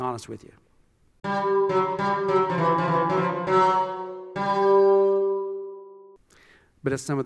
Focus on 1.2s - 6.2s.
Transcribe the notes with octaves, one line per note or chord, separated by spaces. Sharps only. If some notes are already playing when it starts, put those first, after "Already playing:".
G3
F#3
G3
F#3
F3
E3
F3
E3
F#3
F3
F#3
G3